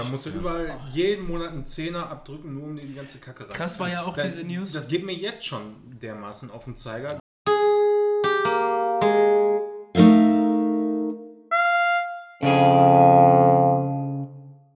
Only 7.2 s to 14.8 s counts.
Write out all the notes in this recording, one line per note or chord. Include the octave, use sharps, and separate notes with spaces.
G#4
G4
A#3
G#3
A3 D#4 A#4 E5 F5
F5
F2 C#3 D4 G#4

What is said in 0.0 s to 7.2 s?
Und dann musst du überall oh. jeden Monat einen Zehner abdrücken, nur um die ganze Kacke rein. Krass war ja auch diese News. Das geht mir jetzt schon dermaßen auf den Zeiger.